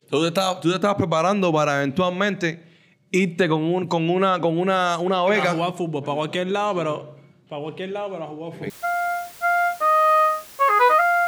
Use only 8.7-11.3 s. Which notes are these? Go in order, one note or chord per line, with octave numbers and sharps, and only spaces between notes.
F5
F5
D#5
C#5
G#4
B4
D#5
F5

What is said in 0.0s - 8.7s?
Tú te, estabas, tú te estabas preparando para eventualmente irte con, un, con una, con una, una Para beca. jugar fútbol, para cualquier lado, pero... Para cualquier lado, pero a jugar fútbol.